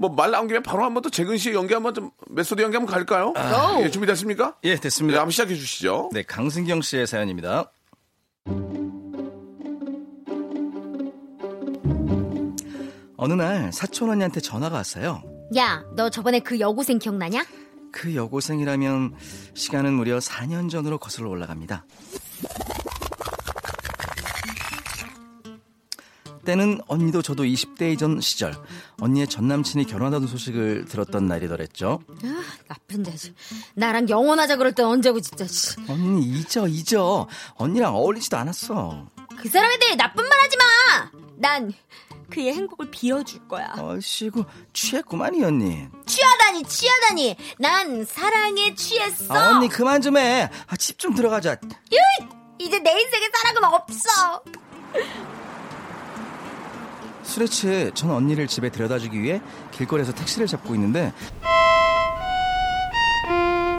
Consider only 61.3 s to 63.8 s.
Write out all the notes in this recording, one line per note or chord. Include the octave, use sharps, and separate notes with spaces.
E5 C6
F#5
A#5
F4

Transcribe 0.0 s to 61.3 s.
뭐 말 나온 김에 바로 한번 또 재근 씨 연기 한번 좀 메소드 연기 한번 갈까요? 예, 준비됐습니까? 예, 네, 됐습니다. 한번 시작해 주시죠. 네, 강승경 씨의 사연입니다. 어느 날 사촌 언니한테 전화가 왔어요. 야, 너 저번에 그 여고생 기억나냐? 그 여고생이라면 시간은 무려 4년 전으로 거슬러 올라갑니다. 때는 언니도 저도 20대 이전 시절 언니의 전 남친이 결혼하던 소식을 들었던 날이더랬죠. 아, 나쁜 자식. 나랑 영원하자 그럴 땐 언제고 진짜. 씨. 언니 잊어 잊어 언니랑 어울리지도 않았어. 그 사람에 대해 나쁜 말 하지 마. 난 그의 행복을 빌어줄 거야. 아이씨고 취했구만 이 언니. 취하다니 취하다니. 난 사랑에 취했어. 아, 언니 그만 좀 해. 아, 집좀 들어가자. 으이! 이제 내 인생에 사랑은 없어. 술에 취해 전 언니를 집에 데려다주기 위해 길거리에서 택시를 잡고 있는데